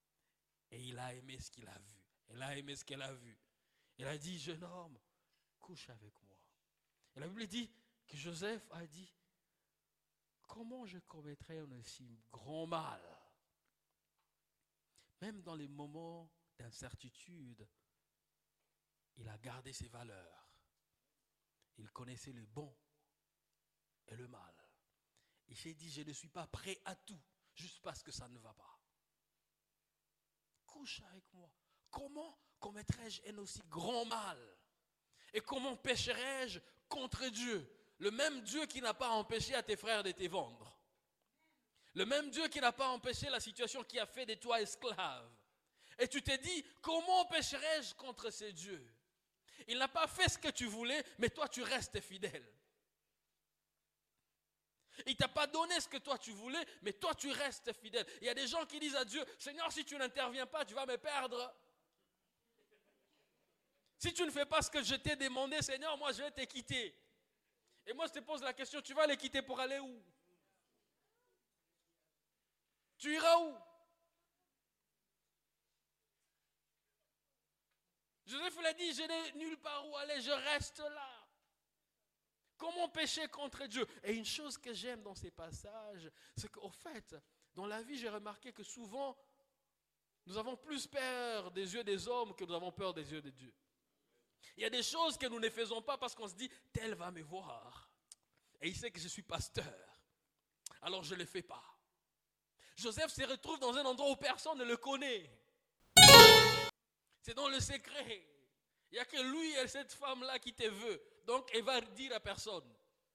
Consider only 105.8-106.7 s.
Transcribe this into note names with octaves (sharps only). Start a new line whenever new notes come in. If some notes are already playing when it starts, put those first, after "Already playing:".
F#5
G#5
C#5
A#4
A4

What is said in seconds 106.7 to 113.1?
C'est dans le secret. Il n'y a que lui et cette femme-là qui te veut. Donc, elle va dire à personne.